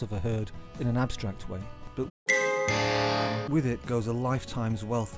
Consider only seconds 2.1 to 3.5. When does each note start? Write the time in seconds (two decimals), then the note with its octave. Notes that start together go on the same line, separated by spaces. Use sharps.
2.29 G#4 C5 B6 C7
2.68 A2 D4 C5 C7